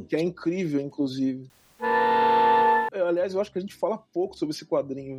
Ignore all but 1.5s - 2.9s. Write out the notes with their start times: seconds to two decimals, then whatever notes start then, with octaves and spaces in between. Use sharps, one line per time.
1.82 A#3 B4 A5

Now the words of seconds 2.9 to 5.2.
É, aliás, eu acho que a gente fala pouco sobre esse quadrinho.